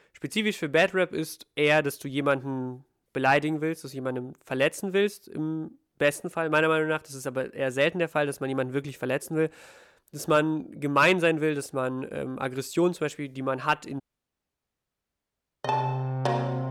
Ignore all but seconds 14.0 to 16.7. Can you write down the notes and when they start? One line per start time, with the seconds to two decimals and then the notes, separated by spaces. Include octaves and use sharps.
15.64 C3 D#5 A5
16.25 F#3 A#3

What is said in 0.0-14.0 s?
Spezifisch für Battle Rap ist eher, dass du jemanden beleidigen willst, dass du jemanden verletzen willst, im besten Fall, meiner Meinung nach. Das ist aber eher selten der Fall, dass man jemanden wirklich verletzen will. Dass man gemein sein will, dass man ähm, Aggression zum Beispiel, die man hat, in